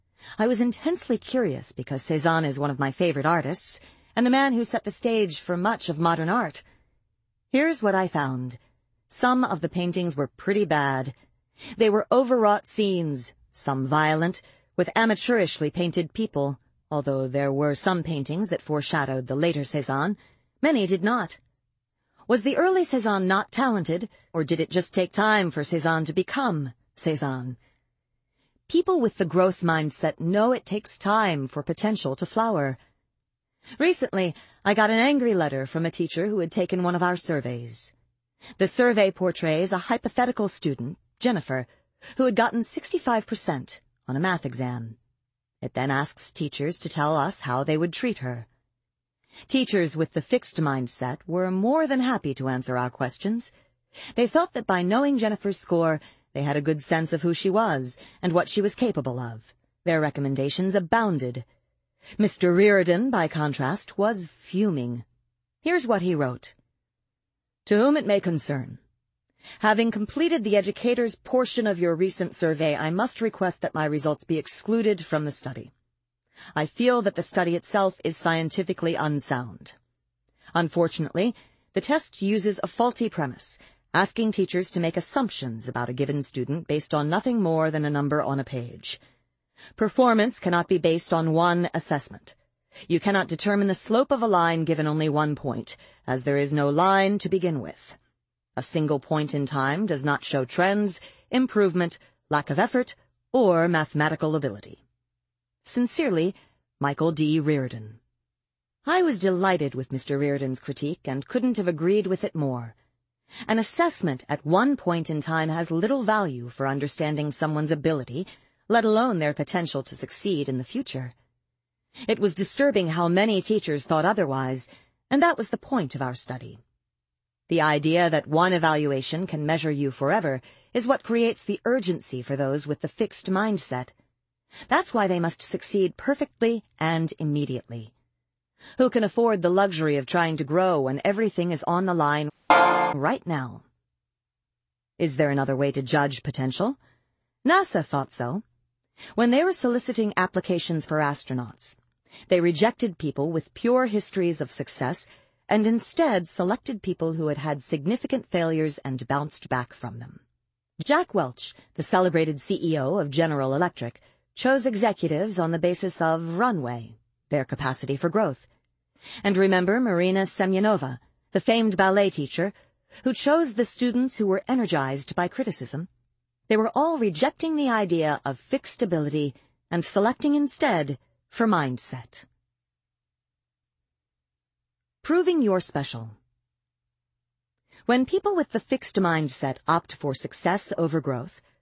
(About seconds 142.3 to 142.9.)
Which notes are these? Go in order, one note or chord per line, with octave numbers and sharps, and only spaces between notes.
D3 F3 A#3 F4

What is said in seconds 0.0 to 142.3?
I was intensely curious because Cézanne is one of my favorite artists and the man who set the stage for much of modern art. Here's what I found. Some of the paintings were pretty bad. They were overwrought scenes, some violent, with amateurishly painted people, although there were some paintings that foreshadowed the later Cézanne. Many did not. Was the early Cézanne not talented, or did it just take time for Cézanne to become Cézanne? People with the growth mindset know it takes time for potential to flower. Recently, I got an angry letter from a teacher who had taken one of our surveys. The survey portrays a hypothetical student, Jennifer, who had gotten 65% on a math exam. It then asks teachers to tell us how they would treat her. Teachers with the fixed mindset were more than happy to answer our questions. They felt that by knowing Jennifer's score, they had a good sense of who she was and what she was capable of. Their recommendations abounded. Mr. Reardon, by contrast, was fuming. Here's what he wrote. To whom it may concern. Having completed the educator's portion of your recent survey, I must request that my results be excluded from the study. I feel that the study itself is scientifically unsound. Unfortunately, the test uses a faulty premise, asking teachers to make assumptions about a given student based on nothing more than a number on a page. Performance cannot be based on one assessment. You cannot determine the slope of a line given only one point, as there is no line to begin with. A single point in time does not show trends, improvement, lack of effort, or mathematical ability. Sincerely, Michael D. Reardon. I was delighted with Mr. Reardon's critique and couldn't have agreed with it more. An assessment at one point in time has little value for understanding someone's ability, let alone their potential to succeed in the future. It was disturbing how many teachers thought otherwise, and that was the point of our study. The idea that one evaluation can measure you forever is what creates the urgency for those with the fixed mindset. That's why they must succeed perfectly and immediately. Who can afford the luxury of trying to grow when everything is on the line